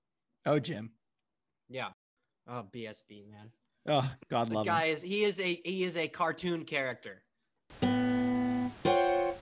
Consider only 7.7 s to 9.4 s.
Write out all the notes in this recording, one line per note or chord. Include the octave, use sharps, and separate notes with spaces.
A2 B3
F4 C5 C#5 F#5 G5